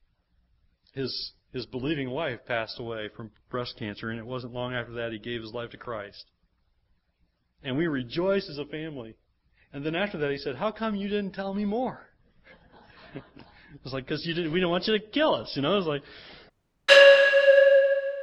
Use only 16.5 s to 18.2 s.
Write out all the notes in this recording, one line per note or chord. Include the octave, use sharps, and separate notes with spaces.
C#5